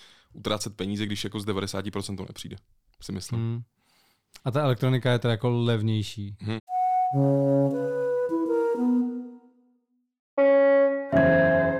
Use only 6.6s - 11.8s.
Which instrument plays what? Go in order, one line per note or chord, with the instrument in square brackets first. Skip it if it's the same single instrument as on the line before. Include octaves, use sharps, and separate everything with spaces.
[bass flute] F#5
C#3
B4
E4
A#4
B3
[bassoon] C#4
[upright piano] F#1 E2 C#3 [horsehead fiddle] C5 [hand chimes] E5 G#6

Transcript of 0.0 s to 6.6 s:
utrácet peníze, když jako z 90% to nepřijde, si myslím. Mm. A ta elektronika je teda jako levnější. Hmm.